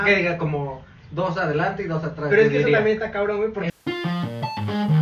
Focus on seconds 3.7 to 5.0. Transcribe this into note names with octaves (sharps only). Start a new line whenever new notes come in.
F4
F3
A#2
A5
G#2
G#3
D#2